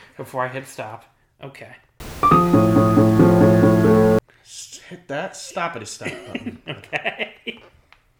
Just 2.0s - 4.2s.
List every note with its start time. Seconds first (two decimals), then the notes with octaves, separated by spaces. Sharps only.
2.23 D6
2.31 F3 D#6
2.53 A2
2.76 A2
2.97 A2
3.19 F3
3.41 A2
3.63 A2
3.84 A3